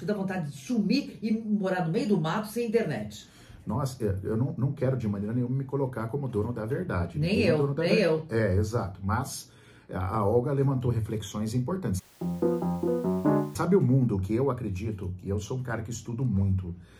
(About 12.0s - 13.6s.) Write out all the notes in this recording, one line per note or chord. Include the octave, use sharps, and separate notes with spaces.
F2
F3 B3
F2
F3 B3
F#2
D3 G#3 D4 F#4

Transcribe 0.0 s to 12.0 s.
Que dá vontade de sumir e morar no meio do mato sem internet. Nós, é, eu não, não quero de maneira nenhuma me colocar como dono da verdade. Nem Ninguém é eu, nem ver- eu. É, exato. Mas a Olga levantou reflexões importantes.